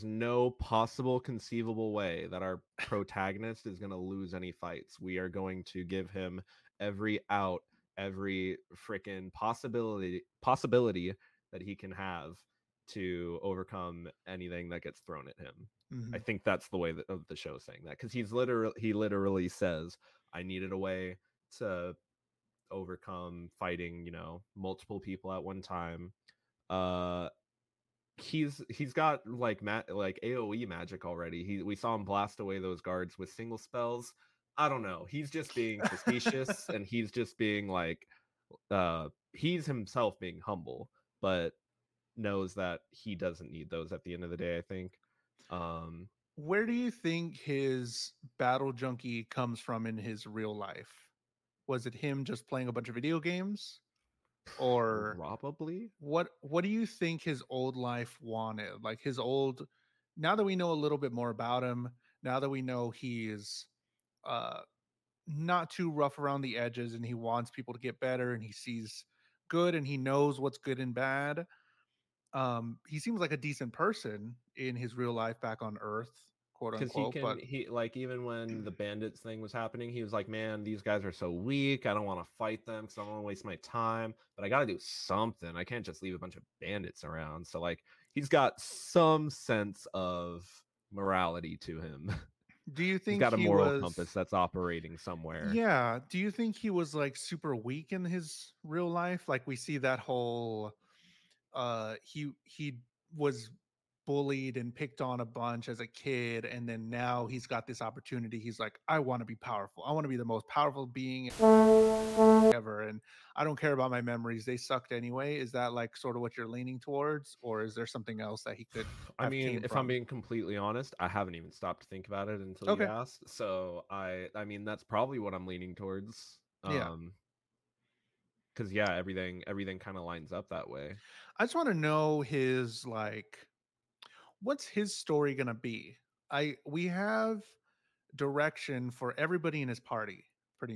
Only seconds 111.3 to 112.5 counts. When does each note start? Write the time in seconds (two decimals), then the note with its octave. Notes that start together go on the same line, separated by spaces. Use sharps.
111.40 A3
112.17 A3